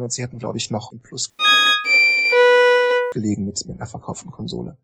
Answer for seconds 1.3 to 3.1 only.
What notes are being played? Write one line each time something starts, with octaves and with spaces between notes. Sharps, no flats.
D#6 G#6
D7
B4